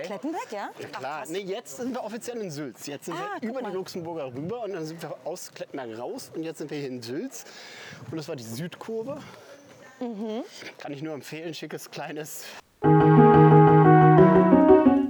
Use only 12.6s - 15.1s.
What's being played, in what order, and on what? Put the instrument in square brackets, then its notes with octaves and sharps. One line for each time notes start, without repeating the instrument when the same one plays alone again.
[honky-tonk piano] D#3 [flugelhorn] G#4
[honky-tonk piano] D#3
[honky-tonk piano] A#3 [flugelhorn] G#4
[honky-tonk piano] D#3
[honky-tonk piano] D#3 [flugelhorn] G#4
[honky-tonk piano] D#3
[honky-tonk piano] D#3 [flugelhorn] F#4
[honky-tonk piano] D#3
[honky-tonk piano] F#3 [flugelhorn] E4
[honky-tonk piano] F#3
[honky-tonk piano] C#4 [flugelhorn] D#4
[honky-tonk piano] F#4
C#4